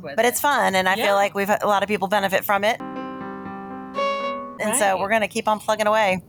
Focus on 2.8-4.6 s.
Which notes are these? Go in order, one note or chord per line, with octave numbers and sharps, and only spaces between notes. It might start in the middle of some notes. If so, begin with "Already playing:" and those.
Already playing: D#3 G3 C4
C4
G3
G3
C4
G#3 C#5
B3